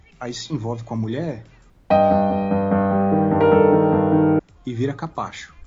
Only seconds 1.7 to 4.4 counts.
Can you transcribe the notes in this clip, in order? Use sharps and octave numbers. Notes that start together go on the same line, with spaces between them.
G2 D#5 G5
G2
G2
G2
G2
G3
D#3
G2
A#4
G2 A4
D#3
G2
D#3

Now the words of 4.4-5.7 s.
e vira capacho.